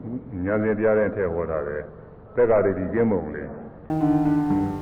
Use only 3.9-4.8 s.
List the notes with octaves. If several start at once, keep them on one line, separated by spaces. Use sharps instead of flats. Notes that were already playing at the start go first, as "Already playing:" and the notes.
Already playing: D#3
D3
D3
G2